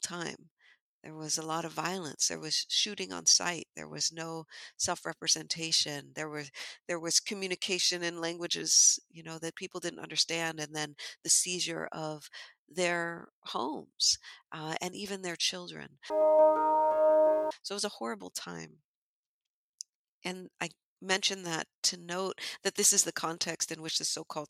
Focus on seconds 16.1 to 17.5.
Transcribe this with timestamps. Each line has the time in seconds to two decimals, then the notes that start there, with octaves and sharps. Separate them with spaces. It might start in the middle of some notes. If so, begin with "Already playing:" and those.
Already playing: D#4 G#4
16.21 G#3
16.38 D#4
16.55 D#4 A#4
16.74 D#4
16.91 D#4 C#5
17.09 D#4
17.26 F#3 G#4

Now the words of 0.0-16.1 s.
time there was a lot of violence. There was shooting on sight. There was no self-representation. There was there was communication in languages, you know, that people didn't understand, and then the seizure of their homes uh, and even their children.